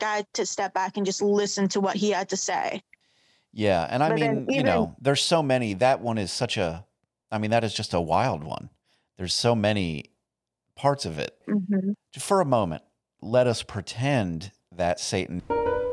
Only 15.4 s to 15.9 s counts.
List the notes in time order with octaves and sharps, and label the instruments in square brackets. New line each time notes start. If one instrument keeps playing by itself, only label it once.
[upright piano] A#4
B4